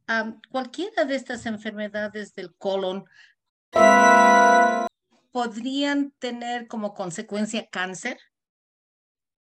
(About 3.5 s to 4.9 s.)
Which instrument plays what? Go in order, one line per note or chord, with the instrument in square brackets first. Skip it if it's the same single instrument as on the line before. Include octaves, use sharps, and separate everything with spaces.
[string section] G#3 A#3 B6 [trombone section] C4 F4 [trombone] B4 [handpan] E5